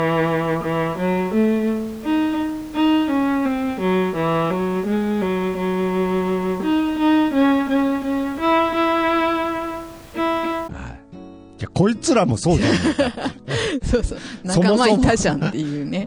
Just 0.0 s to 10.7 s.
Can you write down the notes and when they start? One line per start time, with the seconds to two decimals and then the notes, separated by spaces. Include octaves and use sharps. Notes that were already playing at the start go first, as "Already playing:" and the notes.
Already playing: E3
0.64 E3
0.98 F#3
1.34 A3
2.04 D#4
2.75 D#4
3.10 C#4
3.45 C4
3.81 F#3
4.16 E3
4.51 F#3
4.86 G#3
5.21 F#3
5.57 F#3
6.63 D#4
6.98 D#4
7.34 C#4
7.69 C#4
8.04 C#4
8.40 E4
8.75 E4
10.15 E4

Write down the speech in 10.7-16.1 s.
いいや、こいつらもそうじゃん。そうそう。仲間いたじゃんっていうね。